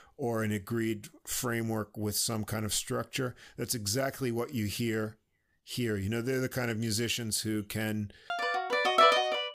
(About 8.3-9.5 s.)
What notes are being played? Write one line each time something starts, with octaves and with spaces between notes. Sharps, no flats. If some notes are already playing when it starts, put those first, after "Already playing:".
Already playing: F5
B4 D5
F#4
B4 D5
F#4 D#5
B4 D5 E5
F#4 D#5
B4 D5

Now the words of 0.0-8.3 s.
or an agreed framework with some kind of structure that's exactly what you hear here. You know, they're the kind of musicians who can